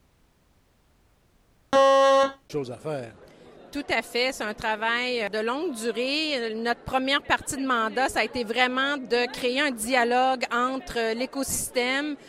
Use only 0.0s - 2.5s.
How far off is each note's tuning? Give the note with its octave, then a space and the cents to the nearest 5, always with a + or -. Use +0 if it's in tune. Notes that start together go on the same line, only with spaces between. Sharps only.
C#4 -35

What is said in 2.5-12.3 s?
choses à faire. Tout à fait. C'est un travail de longue durée. Notre première partie de mandat, ça a été vraiment de créer un dialogue entre l'écosystème